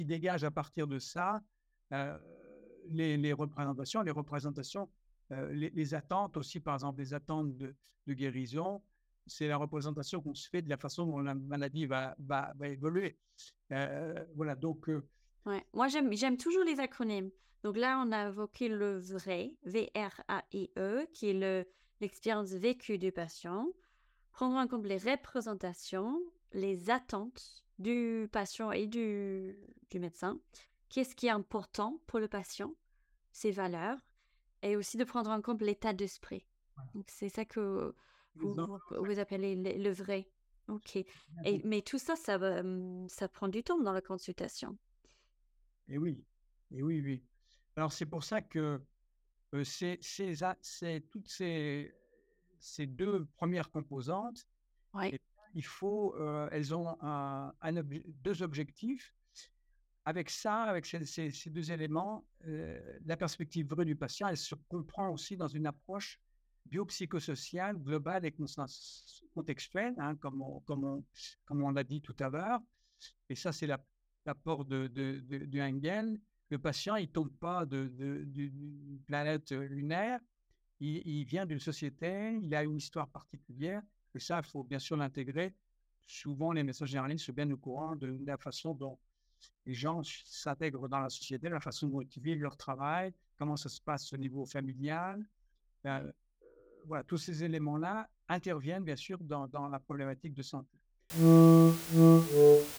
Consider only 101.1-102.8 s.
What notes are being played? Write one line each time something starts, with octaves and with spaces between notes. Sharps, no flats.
E3
E3
D3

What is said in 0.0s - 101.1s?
dégage à partir de ça euh, les, représentations, les représentations, euh, les, attentes aussi, par exemple, les attentes de, guérison. C'est la représentation qu'on se fait de la façon dont la maladie va, va, va évoluer. Euh, voilà, donc. Ouais. Moi, j'aime toujours les acronymes. Donc là, on a évoqué le vrai, V-R-A-I-E, qui est l'expérience vécue du patient. Prendre en compte les représentations, les attentes du patient et du, du médecin. Qu'est-ce qui est important pour le patient, ses valeurs, et aussi de prendre en compte l'état d'esprit. Donc, c'est ça que vous, vous, appelez le, vrai. OK. Et, mais tout ça, ça, ça prend du temps dans la consultation. Et oui, et oui, oui. Alors, c'est pour ça que euh, c'est toutes ces, ces deux premières composantes, il faut, euh, elles ont un, deux objectifs. Avec ça, avec ces, deux éléments, euh, la perspective vraie du patient, elle se comprend aussi dans une approche biopsychosociale globale et contextuelle, hein, comme, on, comme, on, comme on l'a dit tout à l'heure. Et ça, c'est l'apport de, de, de, Engel. Le patient, il ne tombe pas d'une planète lunaire, il, vient d'une société, il a une histoire particulière, et ça, il faut bien sûr l'intégrer. Souvent, les médecins généralistes sont bien au courant de la façon dont les gens s'intègrent dans la société, la façon dont ils vivent leur travail, comment ça se passe au niveau familial. Euh, voilà, tous ces éléments-là interviennent bien sûr dans, la problématique de santé.